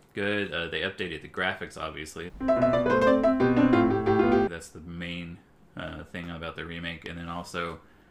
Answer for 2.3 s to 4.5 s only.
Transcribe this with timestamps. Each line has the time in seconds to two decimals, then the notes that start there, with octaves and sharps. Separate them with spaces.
2.40 C4
2.48 E5
2.56 B2
2.62 E5
2.73 B2 D5
2.86 B4
2.90 A3 C5
3.01 C5
3.07 C4 D5
3.23 C4 E5
3.40 B2 G4
3.57 C4 D4
3.73 A2 F4
3.90 A2 G4
4.06 A2 G4
4.19 B3 F4
4.32 G4